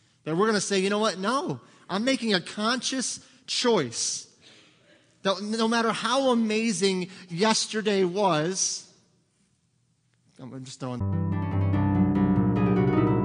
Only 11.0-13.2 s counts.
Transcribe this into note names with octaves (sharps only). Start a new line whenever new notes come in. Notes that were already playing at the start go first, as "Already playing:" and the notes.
Already playing: G2 G3 D4
E3
G3 D4
C#4
G2 C4
C#4
C2 D4
F#3
C2
A#2
C2 G#4
G4
C2 F#4
F#4
A#2 D#4 E4
E4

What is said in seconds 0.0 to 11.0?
That we're going to say, you know what? No, I'm making a conscious choice that no matter how amazing yesterday was, I'm just throwing